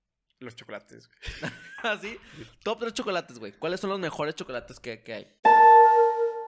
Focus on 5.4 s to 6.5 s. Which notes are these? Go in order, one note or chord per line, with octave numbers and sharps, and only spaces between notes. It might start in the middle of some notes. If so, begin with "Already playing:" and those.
A#4 A5